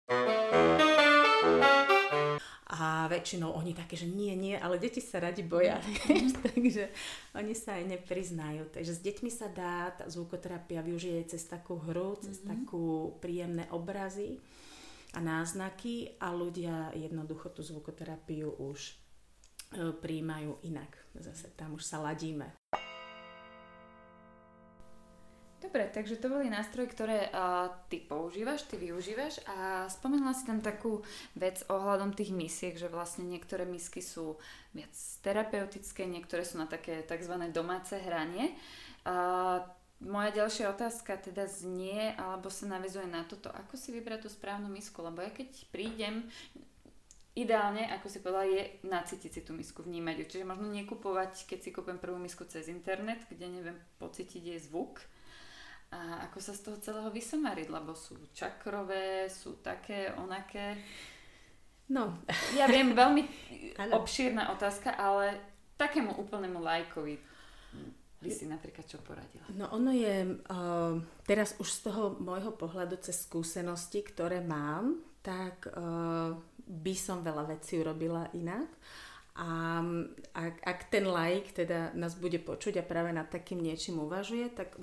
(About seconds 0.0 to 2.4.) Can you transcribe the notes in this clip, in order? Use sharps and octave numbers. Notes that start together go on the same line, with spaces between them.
B2
A3
E2
D#4
D4
A4
E2
C#4
G4
D3